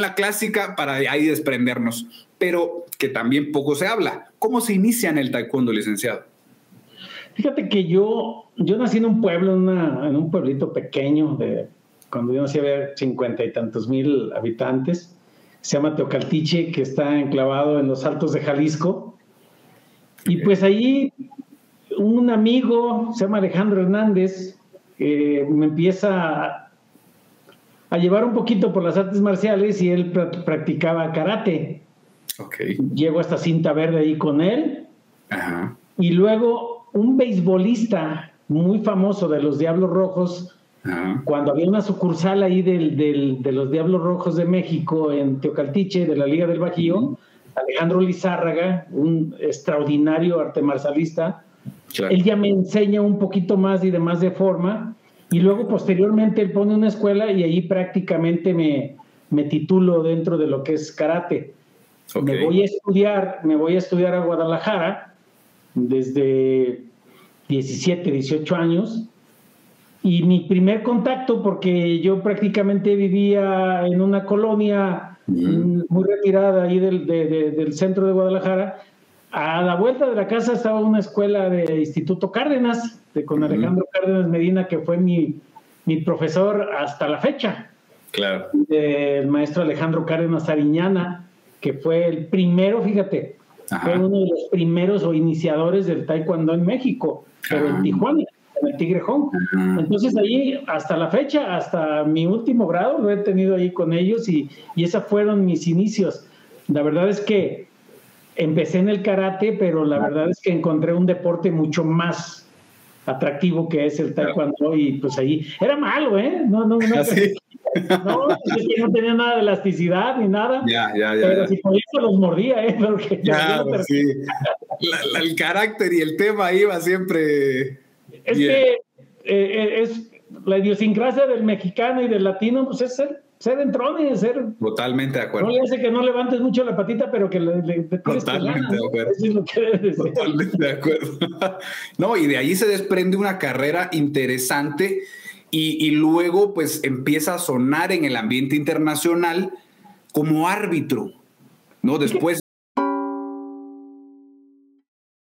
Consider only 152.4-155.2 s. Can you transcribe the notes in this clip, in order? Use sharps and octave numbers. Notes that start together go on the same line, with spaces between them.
C#4 G4 B5